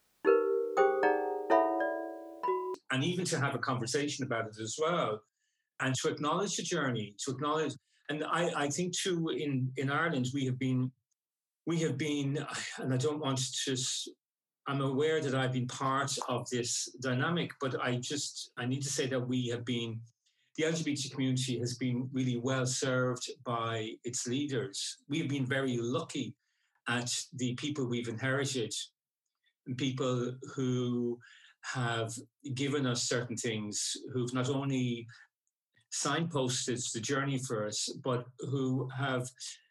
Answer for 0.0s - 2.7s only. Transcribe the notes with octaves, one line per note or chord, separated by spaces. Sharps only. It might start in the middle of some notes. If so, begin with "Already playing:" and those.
D#4 G4 A#4 B4
G4 G#4 C5 G5 D#6
D#4 G#4 D5 F#5 A#5
E4 A4 C#5 E5 F#5 B5
D5
F#4 B5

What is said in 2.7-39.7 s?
and even to have a conversation about it as well and to acknowledge the journey to acknowledge and i, I think too in, in ireland we have been we have been and i don't want to i'm aware that i've been part of this dynamic but i just i need to say that we have been the lgbt community has been really well served by its leaders we have been very lucky at the people we've inherited people who have given us certain things, who've not only signposted the journey for us, but who have